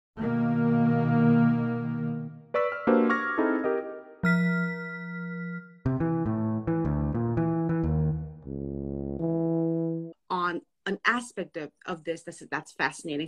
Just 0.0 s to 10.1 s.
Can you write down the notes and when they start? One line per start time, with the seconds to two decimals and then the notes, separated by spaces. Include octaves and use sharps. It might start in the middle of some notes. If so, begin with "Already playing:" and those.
0.19 B2 D#3 A#3
2.54 B4 D5 C#6 E6 B6
2.72 F6
2.87 A#3 D4 F#4 G4 B4 C5
3.09 C#6 D6 F6 G#6 A#6
3.38 C4 D#4 E4 G#4 A4
3.64 G4 A#4 D#5
4.23 F3 F6 B6
5.86 C3
6.00 E3
6.26 A2
6.67 E3
6.85 D2
7.15 A#2
7.37 E3
7.69 E3
7.83 D#2
8.45 C#2
9.19 E3